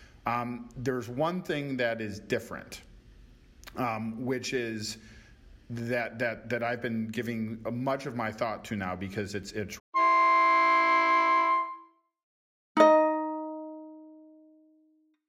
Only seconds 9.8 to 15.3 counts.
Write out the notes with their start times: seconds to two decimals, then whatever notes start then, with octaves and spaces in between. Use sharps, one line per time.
9.96 E4 C6
12.77 D#4 D#5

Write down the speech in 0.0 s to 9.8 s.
Um, there's one thing that is different, um, which is that that that I've been giving much of my thought to now because it's it's